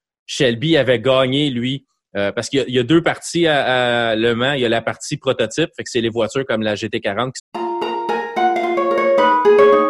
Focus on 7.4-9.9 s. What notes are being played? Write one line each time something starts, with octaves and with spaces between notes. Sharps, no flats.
F4 A#5
A#4 A#5
A#4 G#5
F4 F#5
F5
F4
C#5
A#4
C#5
D#4 B4
G#4
C#5
D#4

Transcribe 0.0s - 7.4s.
Shelby avait gagné, lui, euh, parce qu'il y, a deux parties à, Le Mans. Il y a la partie prototype, fait que c'est les voitures comme la GT40 qui